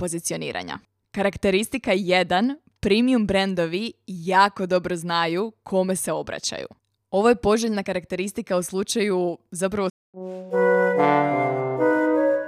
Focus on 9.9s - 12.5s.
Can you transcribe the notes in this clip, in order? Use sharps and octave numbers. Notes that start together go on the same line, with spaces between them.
F#3
F#3 B4
D3 F5
C3
D#4 B4
C#5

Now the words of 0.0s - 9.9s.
pozicioniranja. Karakteristika 1. Premium brendovi jako dobro znaju kome se obraćaju. Ovo je poželjna karakteristika u slučaju zapravo